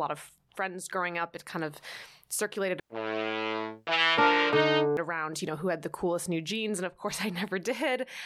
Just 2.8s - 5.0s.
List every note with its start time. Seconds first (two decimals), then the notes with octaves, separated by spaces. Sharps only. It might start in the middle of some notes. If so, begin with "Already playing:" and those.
2.93 A2
3.88 E3
4.18 D3 F3 D4 A#4
4.53 D3 D#4